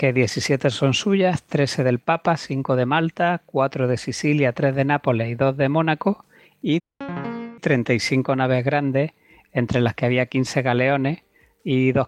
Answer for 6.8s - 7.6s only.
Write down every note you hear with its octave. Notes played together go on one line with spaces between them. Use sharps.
C#4
F3
C#3
A#3